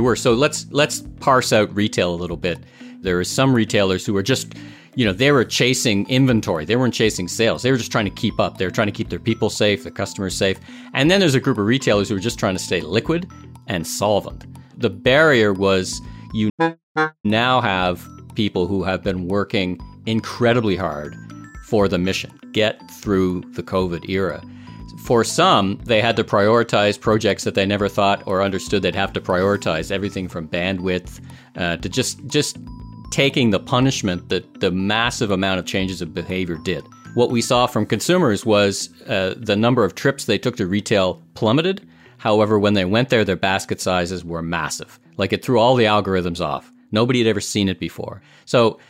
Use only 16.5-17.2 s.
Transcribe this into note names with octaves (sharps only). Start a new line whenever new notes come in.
E3
D#3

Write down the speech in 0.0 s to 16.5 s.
were. So let's let's parse out retail a little bit. There are some retailers who are just you know, they were chasing inventory. They weren't chasing sales. They were just trying to keep up. They were trying to keep their people safe, their customers safe. And then there's a group of retailers who were just trying to stay liquid and solvent. The barrier was you